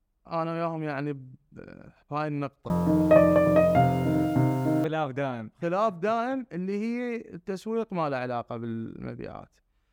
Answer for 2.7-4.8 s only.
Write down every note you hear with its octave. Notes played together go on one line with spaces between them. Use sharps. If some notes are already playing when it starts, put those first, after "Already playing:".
Already playing: F1 F2
D#3
D#5
F1 D5
D5
F1
D#5
C3 F5
D#3
C3
D#3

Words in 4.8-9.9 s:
خلاف دائم. خلاف دائم اللي هي التسويق ما له علاقة بالمبيعات.